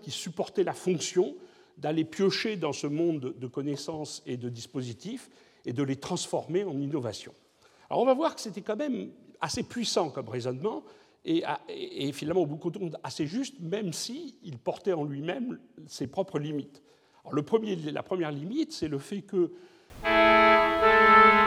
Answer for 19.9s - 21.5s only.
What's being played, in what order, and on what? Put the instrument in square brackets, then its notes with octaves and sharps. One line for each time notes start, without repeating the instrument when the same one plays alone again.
[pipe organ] A3 E4 G#4
[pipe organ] G#3 A3 [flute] A4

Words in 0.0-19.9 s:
qui supportait la fonction d'aller piocher dans ce monde de connaissances et de dispositifs et de les transformer en innovation. Alors on va voir que c'était quand même assez puissant comme raisonnement et, finalement au bout compte assez juste, même s'il portait en lui-même ses propres limites. Alors le premier, la première limite, c'est le fait que